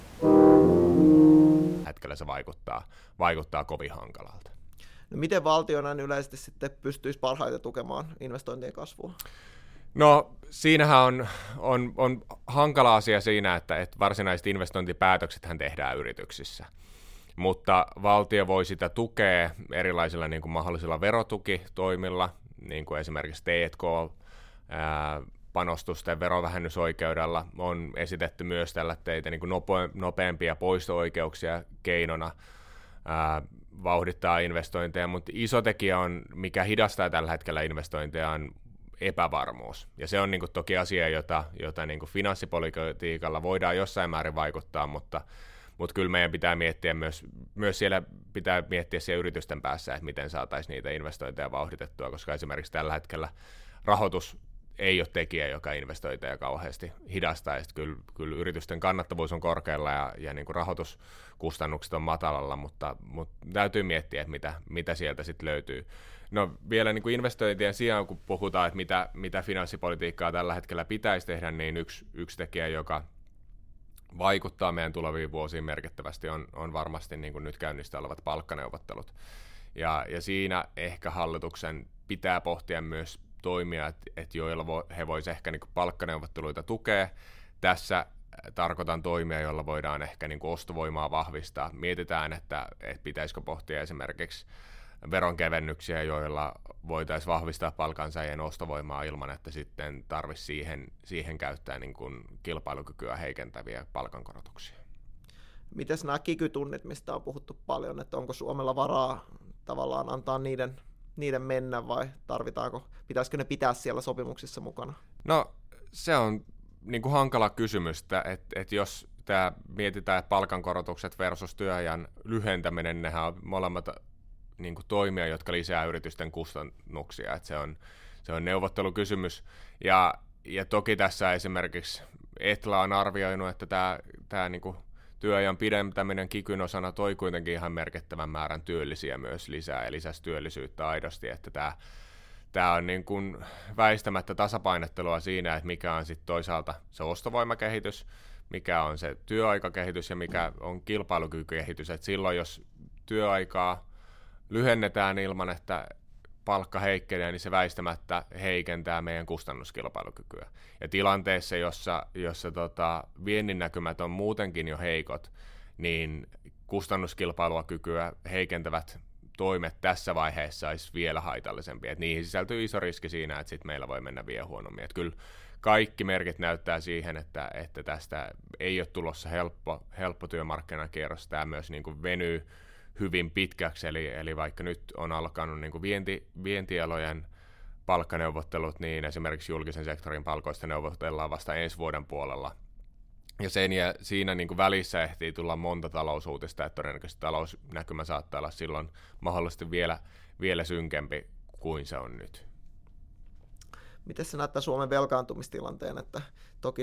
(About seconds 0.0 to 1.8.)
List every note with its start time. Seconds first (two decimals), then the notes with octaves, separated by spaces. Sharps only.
0.22 A#2 D#3 G3 G4 B4
0.59 F2 B2
0.93 D#3 F3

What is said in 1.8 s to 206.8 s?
hetkellä se vaikuttaa, vaikuttaa kovin hankalalta. No miten valtio näin yleisesti sitten pystyisi parhaiten tukemaan investointien kasvua? No siinähän on, on, on hankala asia siinä, että, että varsinaiset investointipäätöksethän tehdään yrityksissä. Mutta valtio voi sitä tukea erilaisilla niin kuin mahdollisilla verotukitoimilla, niin kuin esimerkiksi T&K, panostusten verovähennysoikeudella on esitetty myös tällä teitä niin kuin nope, nopeampia poisto-oikeuksia keinona ää, vauhdittaa investointeja, mutta iso tekijä on, mikä hidastaa tällä hetkellä investointeja, on epävarmuus. Ja se on niin kuin, toki asia, jota, jota niin kuin finanssipolitiikalla voidaan jossain määrin vaikuttaa, mutta, mutta kyllä meidän pitää miettiä myös, myös siellä pitää miettiä siellä yritysten päässä, että miten saataisiin niitä investointeja vauhditettua, koska esimerkiksi tällä hetkellä rahoitus ei ole tekijä, joka investointeja kauheasti hidastaa. kyllä, kyllä yritysten kannattavuus on korkealla ja, ja niin kuin rahoituskustannukset on matalalla, mutta, mutta täytyy miettiä, että mitä, mitä sieltä sitten löytyy. No vielä niin kuin investointien sijaan, kun puhutaan, että mitä, mitä finanssipolitiikkaa tällä hetkellä pitäisi tehdä, niin yksi, yksi tekijä, joka vaikuttaa meidän tuleviin vuosiin merkittävästi, on, on varmasti niin kuin nyt käynnissä olevat palkkaneuvottelut. Ja, ja siinä ehkä hallituksen pitää pohtia myös toimia, että et joilla vo, he voisivat ehkä niin palkkaneuvotteluita tukea. Tässä tarkoitan toimia, joilla voidaan ehkä niin kuin ostovoimaa vahvistaa. Mietitään, että, että pitäisikö pohtia esimerkiksi veronkevennyksiä, joilla voitaisiin vahvistaa palkansaajien ostovoimaa ilman, että sitten tarvitsisi siihen, siihen käyttää niin kuin kilpailukykyä heikentäviä palkankorotuksia. Miten nämä kikytunnit, mistä on puhuttu paljon, että onko Suomella varaa tavallaan antaa niiden, niiden mennä vai tarvitaanko, pitäisikö ne pitää siellä sopimuksissa mukana? No se on niin kuin hankala kysymys, että, että, että jos tämä mietitään että palkankorotukset versus työajan lyhentäminen, nehän on molemmat niin kuin toimia, jotka lisää yritysten kustannuksia. Että se, on, se on neuvottelukysymys. Ja, ja toki tässä esimerkiksi Etla on arvioinut, että tämä, tämä niin kuin työajan pidentäminen kikyn osana toi kuitenkin ihan merkittävän määrän työllisiä myös lisää ja lisäsi työllisyyttä aidosti, että tämä, tämä on niin kuin väistämättä tasapainottelua siinä, että mikä on sitten toisaalta se ostovoimakehitys, mikä on se työaikakehitys ja mikä on kilpailukykykehitys. että silloin jos työaikaa lyhennetään ilman, että palkka heikkenee, niin se väistämättä heikentää meidän kustannuskilpailukykyä. Ja tilanteessa, jossa, jossa tota, viennin näkymät on muutenkin jo heikot, niin kustannuskilpailukykyä heikentävät toimet tässä vaiheessa olisi vielä haitallisempia. Et niihin sisältyy iso riski siinä, että sit meillä voi mennä vielä huonommin. Et kyllä kaikki merkit näyttää siihen, että, että tästä ei ole tulossa helppo, helppo työmarkkinakierros. Tämä myös niin kuin venyy hyvin pitkäksi, eli, eli vaikka nyt on alkanut niin kuin vienti, vientialojen palkkaneuvottelut, niin esimerkiksi julkisen sektorin palkoista neuvotellaan vasta ensi vuoden puolella. Ja sen ja siinä niin kuin välissä ehtii tulla monta talousuutista, että todennäköisesti talousnäkymä saattaa olla silloin mahdollisesti vielä, vielä synkempi kuin se on nyt. Miten se näyttää Suomen velkaantumistilanteen, että toki